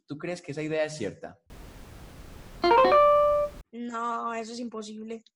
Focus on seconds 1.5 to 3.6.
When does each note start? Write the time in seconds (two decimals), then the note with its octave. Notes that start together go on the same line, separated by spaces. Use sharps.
2.64 F4
2.71 A#4
2.78 C5
2.85 F#4
2.92 D5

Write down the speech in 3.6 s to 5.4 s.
No, eso es imposible.